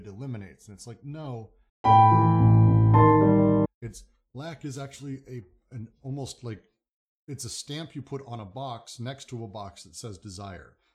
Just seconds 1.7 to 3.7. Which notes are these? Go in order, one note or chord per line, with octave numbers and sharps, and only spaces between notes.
A2 G5 B5
E3
A1
A1
D#3 A5 C6
G3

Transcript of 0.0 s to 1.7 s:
It eliminates. And it's like, no,